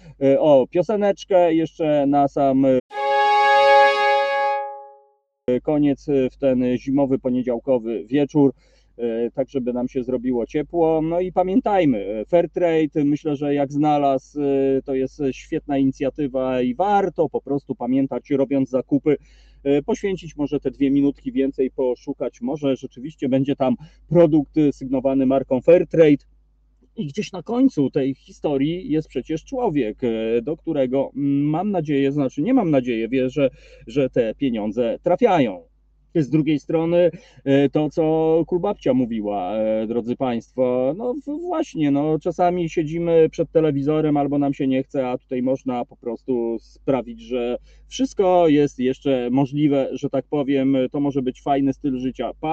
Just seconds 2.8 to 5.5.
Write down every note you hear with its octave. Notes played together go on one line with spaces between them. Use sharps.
G#4 C#5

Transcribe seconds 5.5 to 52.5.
koniec w ten zimowy poniedziałkowy wieczór e, tak żeby nam się zrobiło ciepło. No i pamiętajmy, Fairtrade myślę, że jak znalazł, e, to jest świetna inicjatywa i warto po prostu pamiętać, robiąc zakupy, poświęcić może te dwie minutki więcej, poszukać, może rzeczywiście będzie tam produkt sygnowany marką Fairtrade, i gdzieś na końcu tej historii jest przecież człowiek, e, do którego mm, mam nadzieję, znaczy nie mam nadzieję, wierzę, że te pieniądze trafiają. Z drugiej strony e, to, co Kulbabcia mówiła, e, drodzy Państwo, no właśnie, no czasami siedzimy przed telewizorem albo nam się nie chce, a tutaj można po prostu sprawić, że wszystko jest jeszcze możliwe, że tak powiem, to może być fajny styl życia.